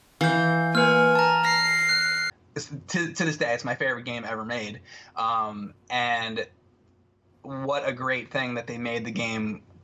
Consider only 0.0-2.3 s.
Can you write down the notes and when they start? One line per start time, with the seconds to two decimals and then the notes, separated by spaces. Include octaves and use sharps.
0.21 E3 F5 G6
0.75 A#3 B4 G#5 F6
1.15 A5 A#5
1.45 A#6 C7
1.89 F#6